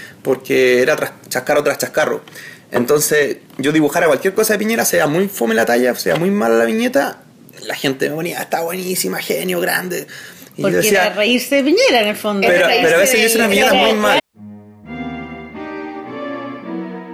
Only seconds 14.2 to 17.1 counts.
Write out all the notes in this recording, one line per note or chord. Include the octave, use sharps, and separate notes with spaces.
G#2
D#2 E3 B3 C4 G4 F5
A#3 D4 D#4 G4
B2 C#4 F4 A4 D5
F#3 B3 E4 A#4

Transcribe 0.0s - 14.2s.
porque era tras chascarro tras chascarro. Entonces yo dibujara cualquier cosa de Piñera, sea muy fome la talla, sea muy mala la viñeta, la gente me ponía, está buenísima, genio, grande. Porque decía, era reírse de Piñera en el fondo. Pero- pero a veces yo hice una era- muy mala.